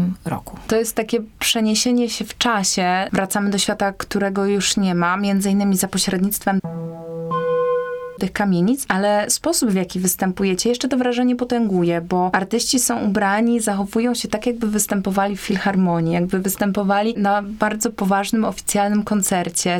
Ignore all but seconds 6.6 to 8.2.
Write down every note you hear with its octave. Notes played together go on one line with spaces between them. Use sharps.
E3
B4 C6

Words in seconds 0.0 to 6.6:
roku. To jest takie przeniesienie się w czasie. Wracamy do świata, którego już nie ma, między innymi za pośrednictwem